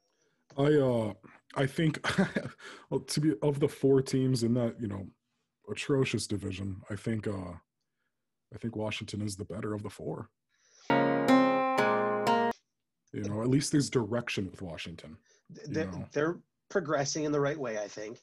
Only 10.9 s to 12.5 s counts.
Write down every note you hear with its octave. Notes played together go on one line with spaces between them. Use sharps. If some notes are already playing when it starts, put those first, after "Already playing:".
Already playing: C#3 F3 G#3 A#3 C#4
C4
A#2 G#3
A#3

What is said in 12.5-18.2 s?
You know, at least there's direction with Washington. They're, they're progressing in the right way, I think.